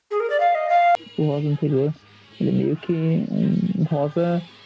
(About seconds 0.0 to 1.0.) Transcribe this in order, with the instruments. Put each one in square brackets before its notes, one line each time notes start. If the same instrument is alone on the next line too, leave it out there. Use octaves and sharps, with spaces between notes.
[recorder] G#4
A#4
D5
F5
D#5
F5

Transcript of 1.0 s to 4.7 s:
o Rosa anterior. Ele é meio que um Rosa